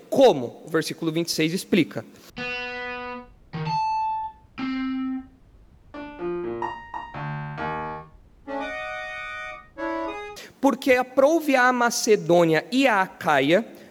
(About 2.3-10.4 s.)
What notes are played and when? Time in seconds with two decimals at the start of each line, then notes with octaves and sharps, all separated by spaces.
2.38 B3
3.54 D#3
3.67 A5
4.59 C4
5.94 D4
6.19 F3
6.44 A#2
6.62 A#5
6.94 A#5
7.14 D2
7.58 D#2
8.47 A3 C#4 D4
8.60 D#5 F#5 D6 D#6
9.78 D4 E4 C#5
10.07 G#4 D#6